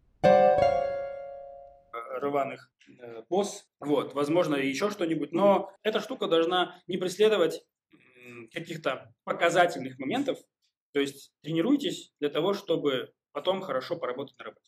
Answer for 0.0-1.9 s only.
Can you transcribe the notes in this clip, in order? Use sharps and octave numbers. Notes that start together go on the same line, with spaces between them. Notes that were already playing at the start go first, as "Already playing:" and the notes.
G3 C5 D5 F#5
C#5 F5